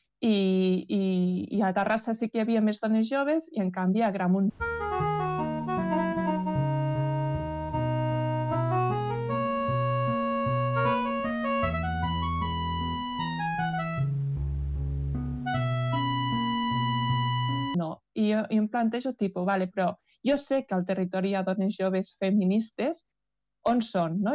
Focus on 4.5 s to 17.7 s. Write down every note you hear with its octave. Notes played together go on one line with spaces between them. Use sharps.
D#2 A#4
G#4
F#4
D#3 G#4
F#4
A#3 D#4
F#4
F#3 E4
D#4
E4
F#3 E4
D#4
D#4
C#3
C#3
D#2
B2 D#4
B3
B2 E4
F#4
G#3 G#4
A#4
A#3 C#5
B2
A#3
B2
A#4
A#3 B4
C#5
A#3 D#5
C#5
E2 E5
E5
F#5
E2 B5
C#6
G#3 B5
B3
E3 A#5
G#5
E3 F#5
F#5
E5
C#3
C#2
C#3
B3
F#5
B2 E5
C#4 B5
A#3
B2
B2
C#4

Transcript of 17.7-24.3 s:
no. I jo i em plantejo tipus, vale, però jo sé que al territori hi ha dones joves feministes, on són, no?